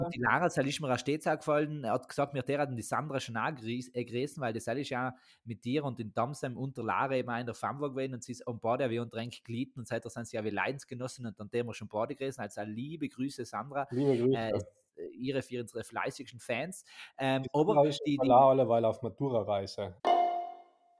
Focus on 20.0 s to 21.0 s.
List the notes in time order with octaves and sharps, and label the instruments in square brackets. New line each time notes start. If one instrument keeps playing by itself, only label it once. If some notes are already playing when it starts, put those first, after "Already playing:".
[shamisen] F4 F5 F#5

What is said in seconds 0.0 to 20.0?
und die Lara, das ist mir auch stets aufgefallen, er hat gesagt, mir der hat die Sandra schon auch äh, grüßen, weil das ist ja mit dir und den Damsam unter Lara eben auch in der Famwa gewesen und sie ist am Bade wie und Tränk gelitten und seitdem sind sie ja wie Leidensgenossen und dann haben wir schon Bade gewesen. Also liebe Grüße, Sandra. Liebe Grüße. Äh, äh, ihre für unsere fleißigsten Fans. Ähm, aber die, die, die alleweil auf Matura-Reise.